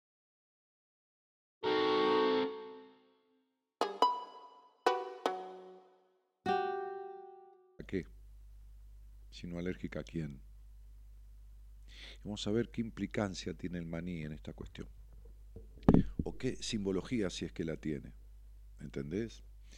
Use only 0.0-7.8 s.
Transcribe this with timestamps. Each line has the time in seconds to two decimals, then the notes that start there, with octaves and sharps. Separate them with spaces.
1.64 C4 D#4 F#4 A4 A#4
3.81 G3 G#4
4.02 B5
4.86 F#4 G4 B4
5.26 F#3
6.46 F#4 G4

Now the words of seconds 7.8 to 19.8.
a qué sino alérgica a quién. Vamos a ver qué implicancia tiene el maní en esta cuestión. O qué simbología si es que la tiene. ¿Entendés?